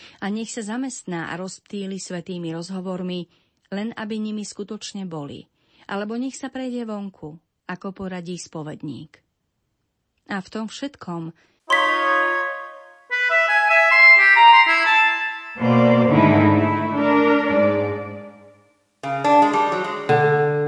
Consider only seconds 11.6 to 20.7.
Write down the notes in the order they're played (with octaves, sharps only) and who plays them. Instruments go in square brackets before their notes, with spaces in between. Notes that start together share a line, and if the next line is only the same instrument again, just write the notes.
[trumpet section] D#4 F4 [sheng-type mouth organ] C#5 [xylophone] C6 B6
[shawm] B4
E5
G#5
E5
C6
G4
A#5
C6
E4
A5
[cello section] B2 A#3 C5 D5
G#2 D3 D#3 A3 D#4 E4
A3 E4
D4 A#4
G#2 D5
[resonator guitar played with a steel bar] C#3
D4
G#3
G3
F#3
G#3
[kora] D3